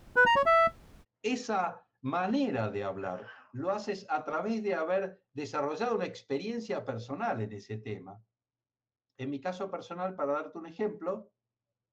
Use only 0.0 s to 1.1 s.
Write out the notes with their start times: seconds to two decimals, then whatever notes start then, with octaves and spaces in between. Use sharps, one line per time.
0.16 B4
0.26 A#5
0.36 C#5
0.46 E5